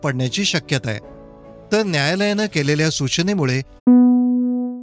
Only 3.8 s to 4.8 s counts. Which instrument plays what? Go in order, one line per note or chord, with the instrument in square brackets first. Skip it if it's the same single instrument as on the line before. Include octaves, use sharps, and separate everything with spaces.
[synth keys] B3